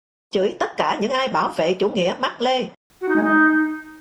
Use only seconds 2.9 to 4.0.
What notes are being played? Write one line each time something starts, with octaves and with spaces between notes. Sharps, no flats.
F#4
D#4
G#3
D#4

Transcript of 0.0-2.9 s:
Chửi tất cả những ai bảo vệ chủ nghĩa mắc lê,